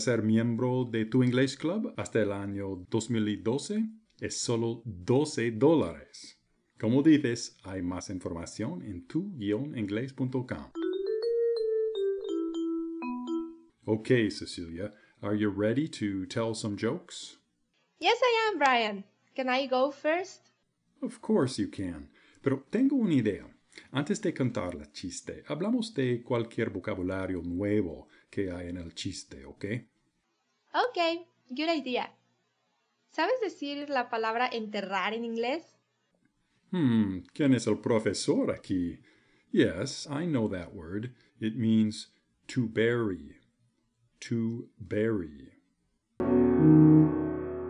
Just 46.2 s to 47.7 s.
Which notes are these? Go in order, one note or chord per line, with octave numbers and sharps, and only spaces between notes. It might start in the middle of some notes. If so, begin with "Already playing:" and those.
Already playing: E2 B2 F#3 A3 C#4
D#3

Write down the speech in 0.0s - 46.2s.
ser miembro de tu English Club hasta el año 2012 es solo 12 dólares? Como dices, hay más información en tu-inglés.com. Okay, Cecilia, are you ready to tell some jokes? Yes, I am, Brian. Can I go first? Of course you can. Pero tengo una idea. Antes de contar la chiste, hablamos de cualquier vocabulario nuevo que hay en el chiste, ¿ok? Ok, good idea. ¿Sabes decir la palabra enterrar en inglés? Hmm, ¿quién es el profesor aquí? Yes, I know that word. It means to bury. To bury.